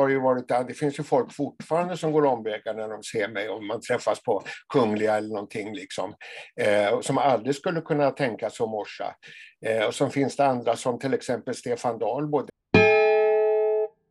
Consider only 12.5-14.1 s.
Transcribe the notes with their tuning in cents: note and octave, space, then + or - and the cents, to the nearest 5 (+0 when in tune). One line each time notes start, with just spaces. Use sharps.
A4 -35 E5 -40 G#5 -45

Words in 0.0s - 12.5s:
har ju varit, det finns ju folk fortfarande som går omvägar när de ser mig om man träffas på Kungliga eller någonting liksom. Eh, som aldrig skulle kunna tänka sig att morsa. Eh, och så finns det andra som till exempel Stefan Dahl,